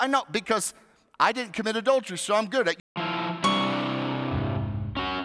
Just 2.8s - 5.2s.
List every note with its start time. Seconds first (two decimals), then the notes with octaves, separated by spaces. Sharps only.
2.97 F3 E4
3.44 C3 G3 D4 E4 C#6
4.32 F1 C2 G#2
4.97 C#4 F#4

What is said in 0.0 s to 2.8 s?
I know because I didn't commit adultery, so I'm good.